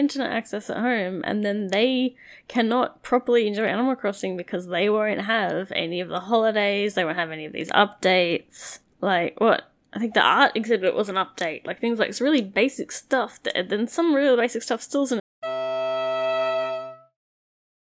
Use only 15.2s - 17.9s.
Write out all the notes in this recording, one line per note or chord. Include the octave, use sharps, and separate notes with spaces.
C3 E5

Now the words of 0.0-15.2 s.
internet access at home, and then they cannot properly enjoy Animal Crossing because they won't have any of the holidays, they won't have any of these updates. Like, what? I think the art exhibit was an update. Like, things like it's really basic stuff, that, then some really basic stuff still isn't